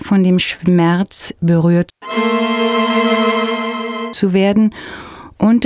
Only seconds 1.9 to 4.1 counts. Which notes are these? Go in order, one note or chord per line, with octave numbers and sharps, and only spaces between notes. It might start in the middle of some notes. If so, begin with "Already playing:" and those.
A3 A#3 E5 C6